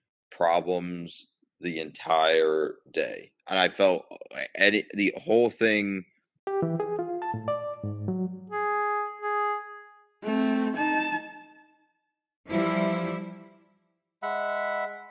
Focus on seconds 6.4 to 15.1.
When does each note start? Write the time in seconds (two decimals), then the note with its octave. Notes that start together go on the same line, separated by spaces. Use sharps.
6.47 G4
6.62 E3
6.80 G#4
6.99 F4
7.22 A5
7.34 A2
7.48 D5
7.84 G#2
8.08 F#3
8.50 G#4
9.21 G#4
10.24 A3 C4
10.76 D#4 A5
12.48 E3 F3 G3 E4
14.23 G#3 E5 F#5 B5